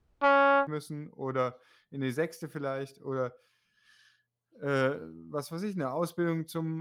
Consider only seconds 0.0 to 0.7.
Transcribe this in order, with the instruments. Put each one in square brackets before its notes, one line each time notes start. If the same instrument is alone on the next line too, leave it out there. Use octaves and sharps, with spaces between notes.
[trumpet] C#4